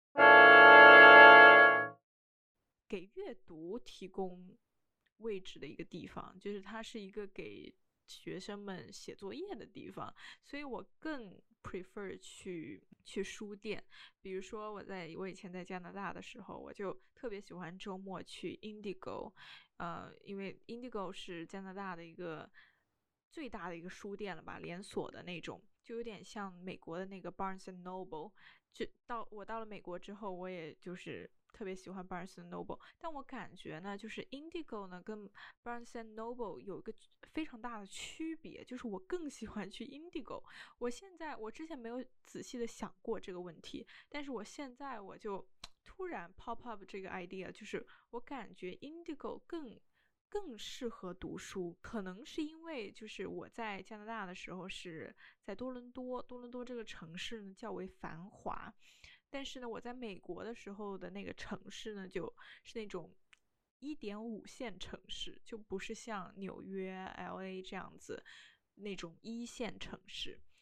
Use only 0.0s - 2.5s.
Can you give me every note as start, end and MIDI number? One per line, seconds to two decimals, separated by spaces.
0.18 1.88 46
0.18 1.88 52
0.18 1.88 62
0.18 1.88 69
0.18 1.88 73
0.18 1.88 77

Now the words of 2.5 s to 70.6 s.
给阅读提供位置的一个地方，就是它是一个给学生们写作业的地方。所以我更 prefer 去去书店。比如说，我在我以前在加拿大的时候，我就特别喜欢周末去 Indigo，呃，因为 Indigo 是加拿大的一个。最大的一个书店了吧，连锁的那种，就有点像美国的那个 Barnes and Noble。就到我到了美国之后，我也就是特别喜欢 Barnes and Noble。但我感觉呢，就是 Indigo 呢跟 Barnes and Noble 有一个 非常大的区别，就是我更喜欢去 Indigo。我现在我之前没有仔细的想过这个问题，但是我现在我就 突然 pop up 这个 idea，就是我感觉 Indigo 更。更适合读书，可能是因为就是我在加拿大的时候是在多伦多，多伦多这个城市呢较为繁华，但是呢我在美国的时候的那个城市呢就是那种 一点五线城市，就不是像纽约、L A 这样子 那种一线城市。